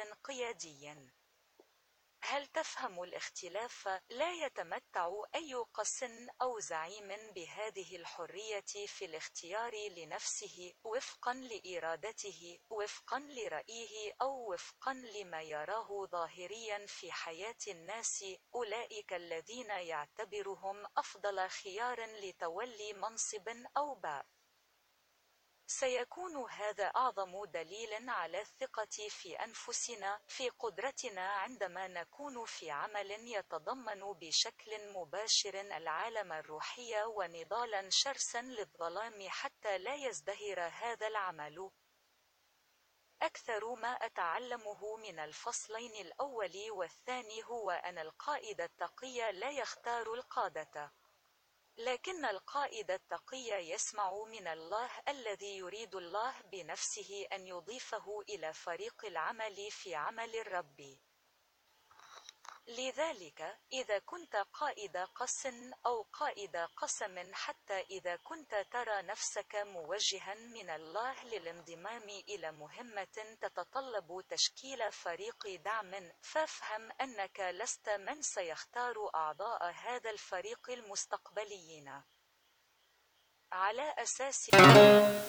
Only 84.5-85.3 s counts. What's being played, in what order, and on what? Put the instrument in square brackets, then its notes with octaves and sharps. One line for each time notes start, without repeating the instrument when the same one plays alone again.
[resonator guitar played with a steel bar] G3
F#3
C#3
A#3
G#3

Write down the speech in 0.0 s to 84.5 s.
قيادي. هل تفهم الاختلاف؟ لا يتمتع أي قس أو زعيم بهذه الحرية في الاختيار لنفسه وفقا لإرادته وفقا لرأيه أو وفقا لما يراه ظاهريا في حياة الناس. أولئك الذين يعتبرهم أفضل خيار لتولي منصب أو باء. سيكون هذا أعظم دليل على الثقة في أنفسنا في قدرتنا عندما نكون في عمل يتضمن بشكل مباشر العالم الروحي ونضالا شرسا للظلام حتى لا يزدهر هذا العمل. أكثر ما أتعلمه من الفصلين الأول والثاني هو أن القائد التقي لا يختار القادة. لكن القائد التقي يسمع من الله الذي يريد الله بنفسه أن يضيفه إلى فريق العمل في عمل الرب. لذلك إذا كنت قائد قس أو قائد قسم حتى إذا كنت ترى نفسك موجها من الله للانضمام إلى مهمة تتطلب تشكيل فريق دعم فافهم أنك لست من سيختار أعضاء هذا الفريق المستقبليين. على أساس